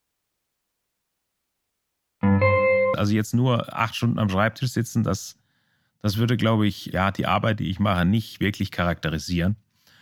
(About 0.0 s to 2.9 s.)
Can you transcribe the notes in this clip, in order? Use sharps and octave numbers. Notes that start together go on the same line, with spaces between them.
G2
C5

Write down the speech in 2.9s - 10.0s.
Also jetzt nur acht Stunden am Schreibtisch sitzen, das, das würde, glaube ich, ja, die Arbeit, die ich mache, nicht wirklich charakterisieren.